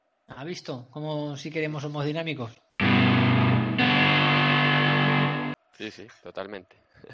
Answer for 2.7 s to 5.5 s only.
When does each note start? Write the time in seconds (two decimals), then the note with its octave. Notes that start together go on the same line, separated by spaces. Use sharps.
2.81 G2 B2
3.80 D3 B3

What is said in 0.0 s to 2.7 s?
¿Ha visto cómo si queremos somos dinámicos?